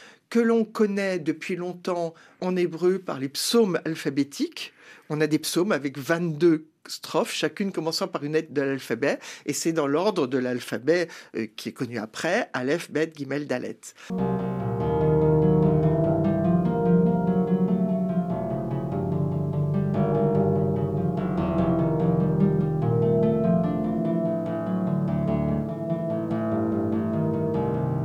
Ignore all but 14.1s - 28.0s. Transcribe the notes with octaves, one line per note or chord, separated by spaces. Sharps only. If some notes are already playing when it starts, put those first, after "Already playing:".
Already playing: F#3 A#3
C2
C2
A#2
D#2
D#3
D#3
F#3
G1
E3
G2
G3
F3
A#3
F3
A#3
F#3
F#3
A3
A3
F3
E1
C#3
C#3
G2
D3
D3
D3
G3
G#1
G#1
G2
C#3
C#3
F3
F#1
E2
F1
D#3
F1
G3
G3
G3
A#2
A3
A3
F3
D4
E3
E3
A1
A1
F#3
D3
D2
D2
G#2
E3
E3
A1
A1
G2
G2
A1
D#3
D#3
C2
C3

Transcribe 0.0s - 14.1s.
que l'on connaît depuis longtemps en hébreu par les psaumes alphabétiques. On a des psaumes avec 22 strophes, chacune commençant par une lettre de l'alphabet, et c'est dans l'ordre de l'alphabet euh, qui est connu après, Aleph, Bet, Gimel, Dalet.